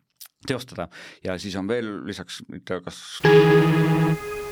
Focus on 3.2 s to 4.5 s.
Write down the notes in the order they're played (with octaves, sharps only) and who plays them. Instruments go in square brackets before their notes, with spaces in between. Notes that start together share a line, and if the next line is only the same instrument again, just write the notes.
[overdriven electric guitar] D#3 E3 [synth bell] G#4